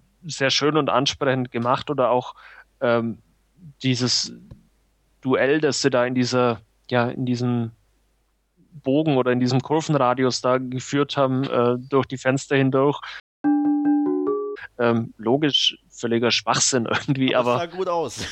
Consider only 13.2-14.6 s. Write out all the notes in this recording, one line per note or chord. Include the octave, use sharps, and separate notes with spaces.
D4
D4
D4
F#4
G#4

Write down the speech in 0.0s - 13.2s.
sehr schön und ansprechend gemacht oder auch ähm, dieses Duell, das sie da in dieser, ja, in diesem Bogen oder in diesem Kurvenradius da geführt haben, äh, durch die Fenster hindurch.